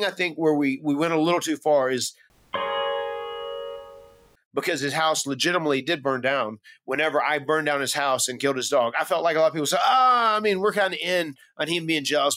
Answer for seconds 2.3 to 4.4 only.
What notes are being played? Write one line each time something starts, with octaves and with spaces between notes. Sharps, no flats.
G#4 A#4 C#5 C6